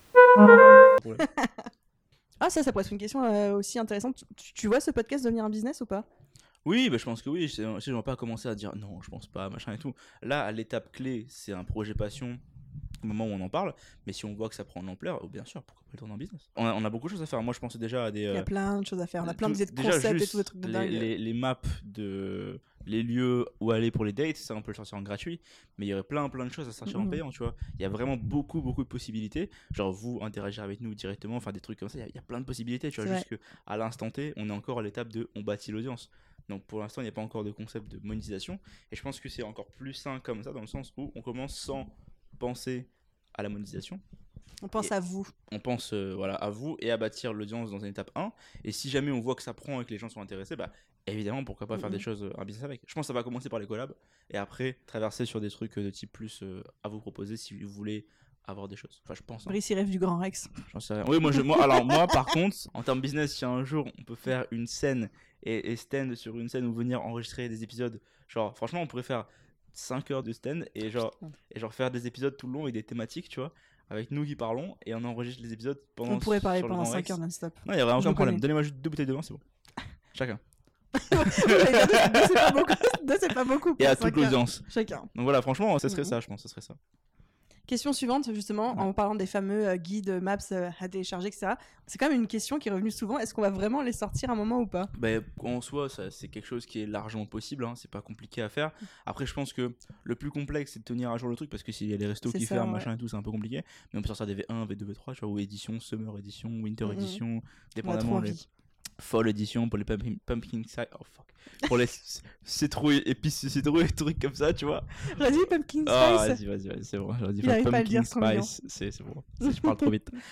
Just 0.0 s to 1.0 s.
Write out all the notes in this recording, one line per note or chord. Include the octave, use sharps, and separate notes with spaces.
B4
B4
G#3
A#4
C5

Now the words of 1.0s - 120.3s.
de problème. Ah, ça, ça pourrait être une question euh, aussi intéressante. Tu, tu vois ce podcast devenir un business ou pas? Oui, bah, je pense que oui. Je ne vais pas commencer à dire non, je pense pas, machin et tout. Là, l'étape clé, c'est un projet passion au moment où on en parle. Mais si on voit que ça prend de l'ampleur, oh, bien sûr, pourquoi pas le tourner en business? On a, on a beaucoup de choses à faire. Moi, je pensais déjà à des. Il y a euh, plein de choses à faire. On a plein d'idées de concepts et tout, des trucs de les, dingue. les, les maps de les lieux où aller pour les dates, ça on peut le sortir en gratuit, mais il y aurait plein plein de choses à sortir en Mhm. payant, tu vois. Il y a vraiment beaucoup beaucoup de possibilités. Genre vous interagir avec nous directement, enfin des trucs comme ça, il y a- il y, a plein de possibilités, tu vois. Juste que à l'instant T, on est encore à l'étape de on bâtit l'audience. Donc pour l'instant, il n'y a pas encore de concept de monétisation, et je pense que c'est encore plus sain comme ça dans le sens où on commence sans penser à la monétisation On pense à vous. on pense euh, voilà à vous et à bâtir l'audience dans une étape 1 et si jamais on voit que ça prend et que les gens sont intéressés bah évidemment pourquoi pas faire des choses euh, un business avec je pense que ça va commencer par les collabs et après traverser sur des trucs euh, de type plus euh, à vous proposer si vous voulez avoir des choses enfin je pense hein. Brice, il rêve du Grand Rex. j'en sais rien oui moi je moi alors moi par contre en termes business si un jour on peut faire une scène et, et stand sur une scène ou venir enregistrer des épisodes genre franchement on pourrait faire 5 heures de stand et genre Putain. et genre faire des épisodes tout le long avec des thématiques tu vois avec nous qui parlons et on enregistre les épisodes pendant On pourrait parler pendant Grand 5 Rex. heures non-stop. Non, il y aurait Je aucun me problème. Donnez-moi juste deux bouteilles de vin, c'est bon. Chacun. deux, c'est pas beaucoup. Deux, c'est pas beaucoup. Et à toute l'audience. Chacun. Donc voilà, franchement, ça serait Mhm. ça, je pense, ça serait ça. Question suivante, justement, en parlant des fameux euh, guides, maps euh, à télécharger, etc. C'est quand même une question qui est revenue souvent. Est-ce qu'on va vraiment les sortir à un moment ou pas? Ben, en soi, ça, c'est quelque chose qui est largement possible, hein, c'est pas compliqué à faire. Après, je pense que le plus complexe, c'est de tenir à jour le truc, parce que s'il y a des restos qui ça, ferment, ouais. machin et tout, c'est un peu compliqué. Mais on peut sortir des V1, V2, V3, tu vois, ou édition, Summer édition, Winter Mhm. édition, On a trop dépendamment les Fall édition pour les pumpkin, pumpkin spice, oh fuck, pour les citrouilles, épices, citrouilles, trucs comme ça, tu vois. Dit Pumpkin Ah, Spice. vas-y, vas-y, vas-y, c'est bon. J'aurais dit Il pas à le pumpkin dire, spice. C'est c'est bon. Je parle trop vite.